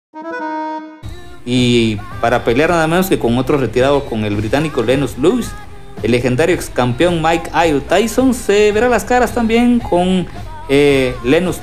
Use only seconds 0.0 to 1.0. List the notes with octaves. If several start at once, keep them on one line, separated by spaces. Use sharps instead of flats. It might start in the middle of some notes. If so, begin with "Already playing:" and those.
D#4
E4
B4
D#4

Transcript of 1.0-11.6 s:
y para pelear nada menos que con otro retirado, con el británico Lennox Lewis. El legendario ex campeón Mike Io Tyson se verá las caras también con eh, Lennox